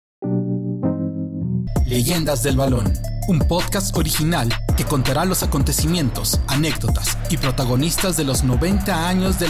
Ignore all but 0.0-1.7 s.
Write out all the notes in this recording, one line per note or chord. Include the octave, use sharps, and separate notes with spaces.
B2 F#3 A#3 D4 G4
G2 E3 G#3 C4 D#4
E2 B2 F#3